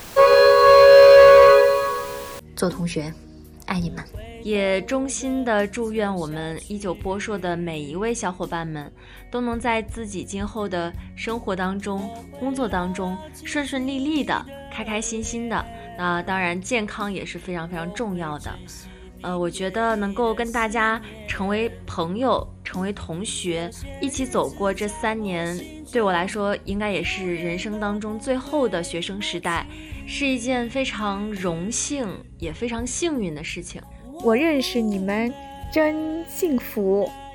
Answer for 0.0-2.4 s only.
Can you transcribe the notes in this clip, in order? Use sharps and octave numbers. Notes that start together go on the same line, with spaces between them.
G#4 B4 C#5